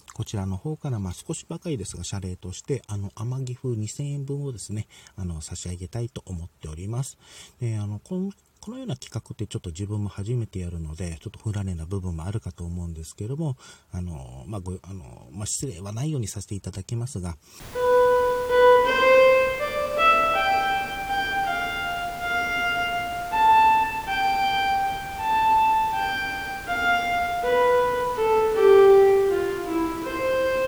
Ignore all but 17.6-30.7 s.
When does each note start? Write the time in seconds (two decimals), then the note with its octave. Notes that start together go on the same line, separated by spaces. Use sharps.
17.74 B4
18.49 B4
18.86 C5
19.60 D5
19.98 E5
20.36 G5
21.10 G5
21.47 F5
22.21 F5
23.33 A5
24.08 G5
25.20 A5
25.94 G5
26.68 F5
27.43 B4
28.17 A4
28.55 G4
29.29 F4
29.66 E4
30.04 C5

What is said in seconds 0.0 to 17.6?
こちらの方から、まあ少しばかりですが、謝礼として、あの、天城風2000円分をですね、あの、差し上げたいと思っております。で、あの、このこのような企画ってちょっと自分も初めてやるので、ちょっと不慣れな部分もあるかと思うんですけども、あの、まあ、ご、あの、まあ、失礼はないようにさせていただきますが、